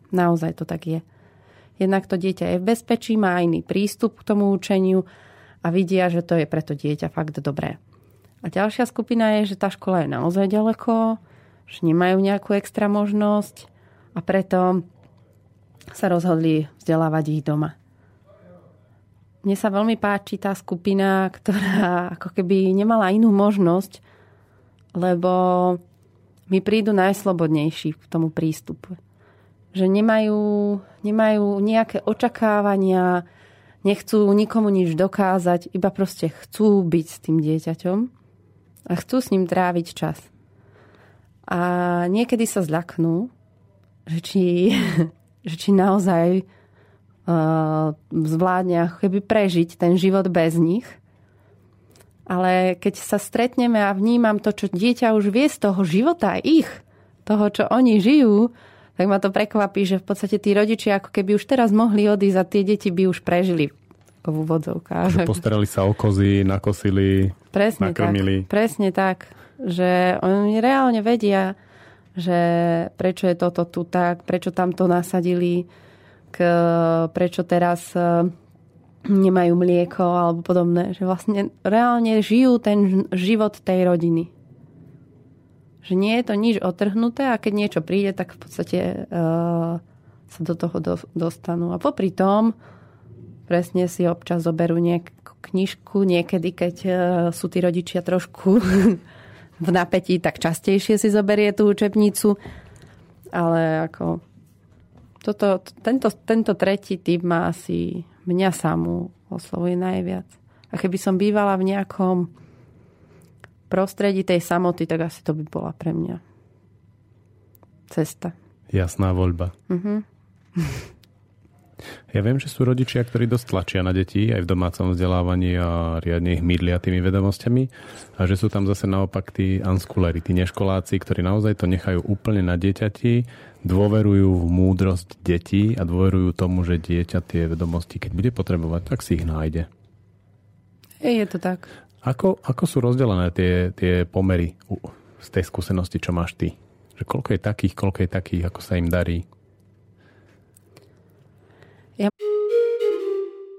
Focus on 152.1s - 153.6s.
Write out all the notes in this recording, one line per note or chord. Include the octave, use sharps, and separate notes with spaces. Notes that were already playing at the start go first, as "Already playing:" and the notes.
G#4
A#4
G#4
F4
G4